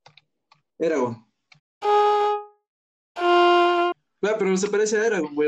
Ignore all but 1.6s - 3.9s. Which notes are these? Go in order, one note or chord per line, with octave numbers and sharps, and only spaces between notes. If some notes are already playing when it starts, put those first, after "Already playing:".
G#4
F4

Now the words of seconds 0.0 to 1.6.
Eragon.